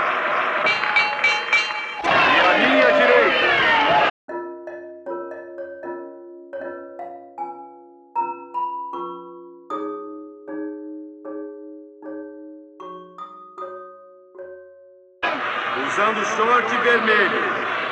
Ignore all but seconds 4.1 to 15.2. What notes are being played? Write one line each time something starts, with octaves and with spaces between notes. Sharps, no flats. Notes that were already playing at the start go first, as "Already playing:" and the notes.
C#4 F4 A#4 D#5
D#5
C#4 F4 A#4 C#5
D#5
C#5
C#4 F4 A#4 D#5
C#5
C#4 F4 B4 D#5
F5
C#4 F4 B4 G#5
C#4 F4 B4 A#5
B5
C#4 F4 B4 C#6
D#4 G#4 C#5 D#6
D#4 G#4 C#5
D#4 G#4 C#5
D#4 G#4 C#5
F#4 C#5 C#6
D#6
F#4 C#5 D#6
F#4 C#5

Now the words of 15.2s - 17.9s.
usando short vermelho,